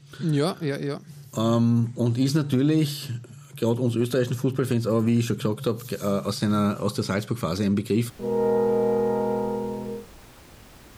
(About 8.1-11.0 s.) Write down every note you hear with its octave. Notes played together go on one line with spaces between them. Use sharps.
B2 G#3 A#4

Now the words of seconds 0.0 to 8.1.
Ja, ja, ja. Ähm, und ist natürlich gerade uns österreichischen Fußballfans, aber wie ich schon gesagt habe, äh, aus, seiner, aus der Salzburg-Phase ein Begriff